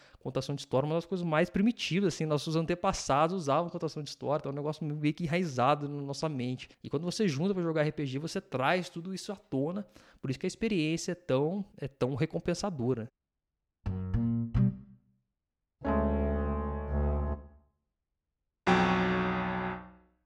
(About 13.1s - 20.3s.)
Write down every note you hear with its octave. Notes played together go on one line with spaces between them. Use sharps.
F#2
A#2
B2 G3
D2 G#3 A3 C#4
D2
B1 F2 F#3 G5